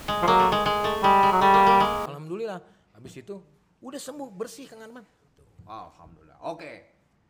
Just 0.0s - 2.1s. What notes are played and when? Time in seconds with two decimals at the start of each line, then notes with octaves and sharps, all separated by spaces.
0.08 G#3
0.23 F3
0.27 F#3 A#3
0.39 A3
0.52 G#3
0.66 G#3
0.84 A3
1.03 G3 G#3
1.23 G#3
1.32 F#3
1.41 G3 A3
1.54 A#3
1.67 A#3
1.80 G#3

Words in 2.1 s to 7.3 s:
Alhamdulillah. Habis itu udah sembuh bersih Kang Arman. Alhamdulillah. Oke.